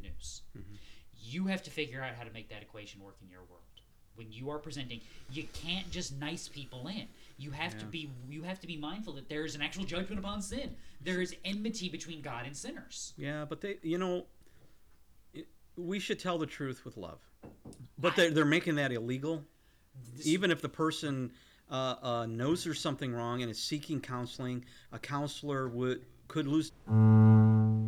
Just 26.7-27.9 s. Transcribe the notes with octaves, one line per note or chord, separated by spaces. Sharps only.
A2